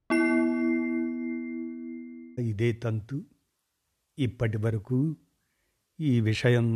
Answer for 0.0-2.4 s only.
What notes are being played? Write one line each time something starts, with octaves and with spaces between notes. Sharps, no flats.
B3 E4 C7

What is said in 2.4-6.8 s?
ఇదే తంతు. ఇప్పటి వరకు ఈ విషయం